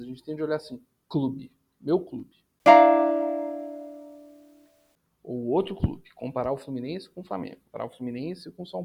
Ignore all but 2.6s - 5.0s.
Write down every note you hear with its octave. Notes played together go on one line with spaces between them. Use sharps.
D4 E4 F5 A#5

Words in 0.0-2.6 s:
A gente tem de olhar assim, clube, meu clube,